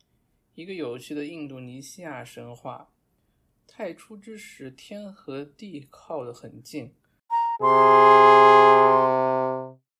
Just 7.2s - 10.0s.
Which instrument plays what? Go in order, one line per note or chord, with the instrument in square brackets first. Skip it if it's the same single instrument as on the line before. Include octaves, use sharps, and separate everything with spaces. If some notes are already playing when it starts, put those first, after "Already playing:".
[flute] A#5
[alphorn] C3 [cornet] G#4 [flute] C6